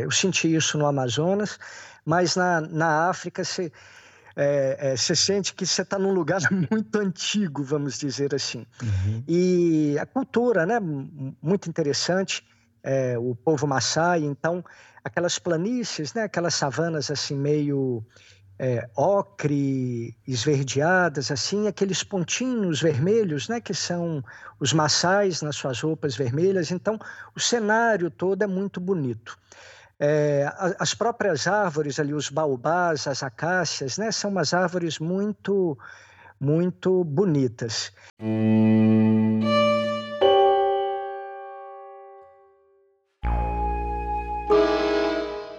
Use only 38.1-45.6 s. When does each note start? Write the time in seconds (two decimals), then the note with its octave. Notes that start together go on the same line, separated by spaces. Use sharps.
38.21 A2
39.44 D5
40.21 G4 C#5 F#7
43.23 A#1 G#5
44.50 D#3 G#3 E4 G#4 D6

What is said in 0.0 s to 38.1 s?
Eu senti isso no Amazonas, mas na, na África você é, é, sente que você está num lugar muito antigo, vamos dizer assim. Uhum. E a cultura, né, muito interessante. É, o povo Maasai, então aquelas planícies, né, aquelas savanas assim meio é, ocre, esverdeadas, assim, aqueles pontinhos vermelhos, né, que são os maçais nas suas roupas vermelhas. Então, o cenário todo é muito bonito. É, as próprias árvores ali, os baobás, as acácias, né, são umas árvores muito muito bonitas.